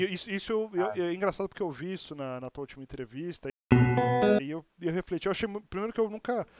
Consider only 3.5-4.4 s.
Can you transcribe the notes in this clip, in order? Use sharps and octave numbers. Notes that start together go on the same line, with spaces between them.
B2
B3
G#3